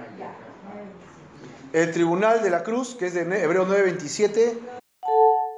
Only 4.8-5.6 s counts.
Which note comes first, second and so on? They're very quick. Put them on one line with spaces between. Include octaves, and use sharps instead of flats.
F#5 A5 A4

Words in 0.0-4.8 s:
Ya. El tribunal de la cruz, que es de Hebreos 9:27,